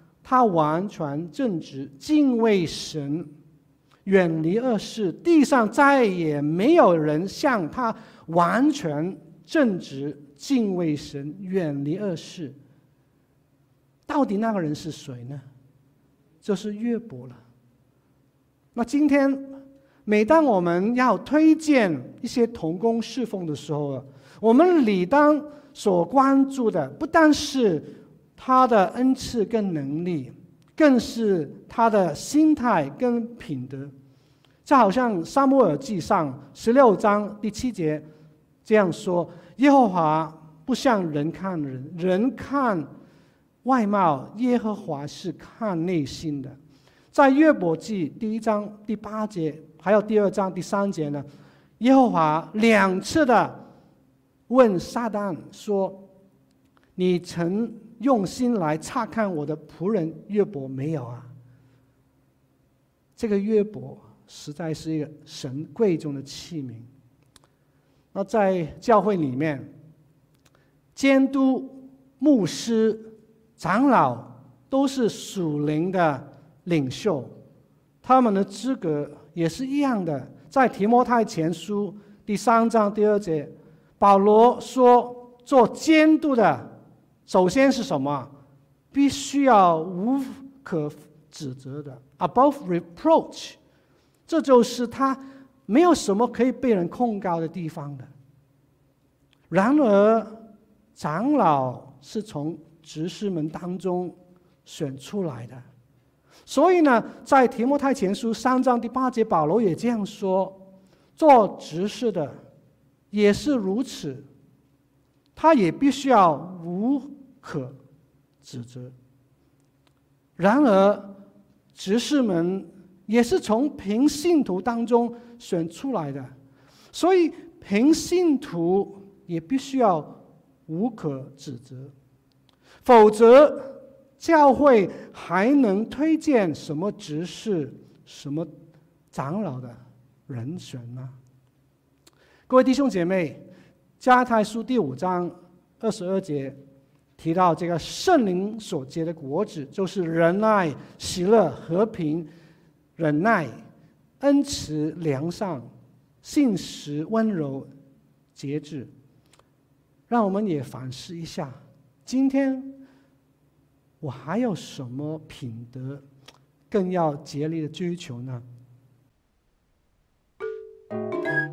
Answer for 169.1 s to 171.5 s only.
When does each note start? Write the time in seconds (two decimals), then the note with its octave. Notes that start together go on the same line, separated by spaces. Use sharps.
170.40 G4 A4
170.91 A2 F#4 G#4 D#5
171.12 E3 D4 E4 F4
171.25 D3 D#4 E5 G5 G#6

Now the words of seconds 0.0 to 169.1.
他完全正直，敬畏神，远离恶事。地上再也没有人像他完全正直、敬畏神、远离恶事。到底那个人是谁呢？就是约伯了。那今天，每当我们要推荐一些童工侍奉的时候，我们理当所关注的不但是。他的恩赐跟能力，更是他的心态跟品德。就好像《撒母耳记上》十六章第七节这样说：“耶和华不像人看人，人看外貌，耶和华是看内心的。”在《约伯记》第一章第八节，还有第二章第三节呢，耶和华两次的问撒旦说：“你曾？”用心来察看我的仆人约伯没有啊？这个约伯实在是一个神贵重的器皿。那在教会里面，监督、牧师、长老都是属灵的领袖，他们的资格也是一样的。在提摩太前书第三章第二节，保罗说：“做监督的。”首先是什么？必须要无可 指责的，above reproach，这就是他没有什么可以被人控告的地方的。然而，长老是从执事们当中选出来的，所以呢，在提摩太前书三章第八节，保罗也这样说：做执事的也是如此。他也必须要无可指责。然而，执事们也是从平信徒当中选出来的，所以平信徒也必须要无可指责，否则教会还能推荐什么执事、什么长老的人选呢？各位弟兄姐妹。加太书第五章二十二节提到，这个圣灵所结的果子，就是仁爱、喜乐、和平、忍耐、恩慈、良善、信实、温柔、节制。让我们也反思一下，今天我还有什么品德更要竭力的追求呢？